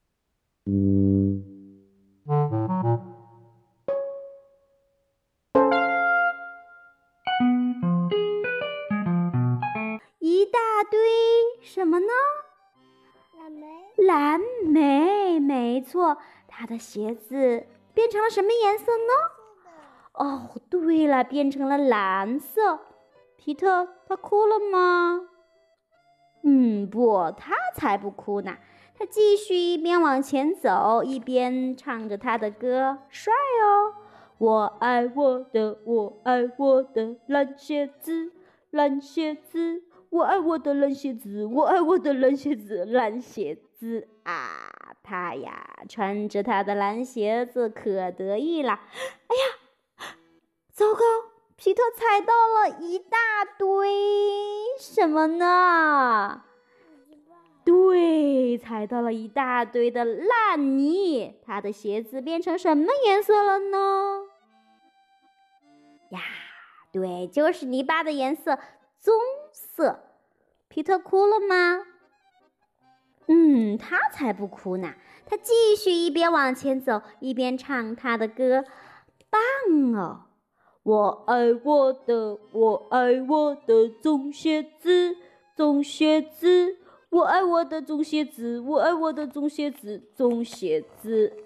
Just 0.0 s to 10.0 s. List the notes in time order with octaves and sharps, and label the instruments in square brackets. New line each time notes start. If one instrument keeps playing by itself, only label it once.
[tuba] G2
[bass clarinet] D3
A2
F#3
A#2
[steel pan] C#5
C#4 A4 C5
[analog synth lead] F5
[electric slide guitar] F#5
B3
F3
G#4
B4
D5
G#3
F3
B2
G#5
A3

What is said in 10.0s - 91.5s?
一大堆什么呢？蓝莓。蓝莓，没错。他的鞋子变成了什么颜色呢？哦，对了，变成了蓝色。皮特，他哭了吗？嗯，不，他才不哭呢。他继续一边往前走，一边唱着他的歌，帅哦！我爱我的，我爱我的蓝鞋子，蓝鞋子，我爱我的蓝鞋子，我爱我的蓝鞋子，蓝鞋子啊！他呀，穿着他的蓝鞋子，可得意了。哎呀，糟糕！皮特踩到了一大堆什么呢？对，踩到了一大堆的烂泥。他的鞋子变成什么颜色了呢？呀，对，就是泥巴的颜色，棕色。皮特哭了吗？嗯，他才不哭呢。他继续一边往前走，一边唱他的歌，棒哦！我爱我的，我爱我的棕鞋子，棕鞋子。我爱我的棕鞋子，我爱我的棕鞋子，棕鞋子。